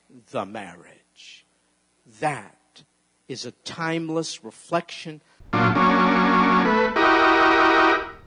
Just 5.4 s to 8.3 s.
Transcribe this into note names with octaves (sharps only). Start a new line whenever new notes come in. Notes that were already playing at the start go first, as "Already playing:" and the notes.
A#2 F#3 D4 F4
F#3 A#3 C#4 D4
A3 B4
E4 F#4 G4 A#4 D#5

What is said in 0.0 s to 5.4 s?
the marriage. That is a timeless reflection